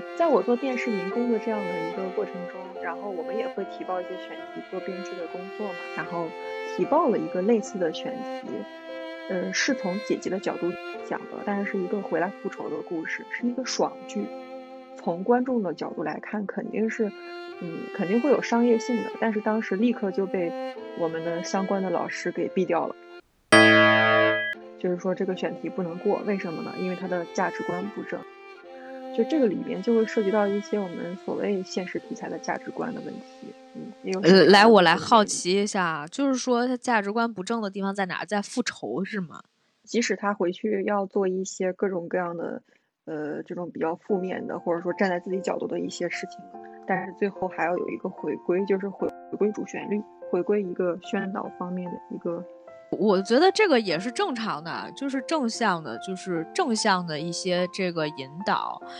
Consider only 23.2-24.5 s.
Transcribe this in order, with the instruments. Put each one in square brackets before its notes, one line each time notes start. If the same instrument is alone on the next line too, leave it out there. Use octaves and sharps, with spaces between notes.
[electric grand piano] A2 [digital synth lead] D#5 [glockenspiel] G#6 B6 G7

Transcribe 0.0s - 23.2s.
在我做电视民工的这样的一个过程中，然后我们也会提报一些选题做编剧的工作嘛，然后提报了一个类似的选题，呃，是从姐姐的角度讲的，但是是一个回来复仇的故事，是一个爽剧。从观众的角度来看，肯定是。嗯，肯定会有商业性的，但是当时立刻就被我们的相关的老师给毙掉了，